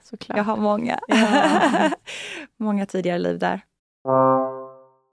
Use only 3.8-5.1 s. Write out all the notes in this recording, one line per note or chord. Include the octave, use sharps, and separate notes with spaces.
C3